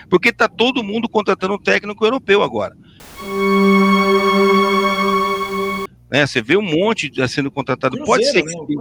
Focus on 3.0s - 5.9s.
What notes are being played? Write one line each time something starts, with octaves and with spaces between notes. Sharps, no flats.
G3 C#6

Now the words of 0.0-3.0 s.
Porque está todo mundo contratando um técnico europeu agora.